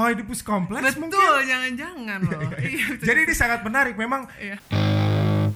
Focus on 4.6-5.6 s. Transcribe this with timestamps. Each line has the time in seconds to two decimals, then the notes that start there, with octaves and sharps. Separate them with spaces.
4.72 G#2 D#3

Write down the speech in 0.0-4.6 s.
Oedipus kompleks mungkin. betul, jangan-jangan loh. Iya, betul. Jadi ini sangat menarik. Memang Iya.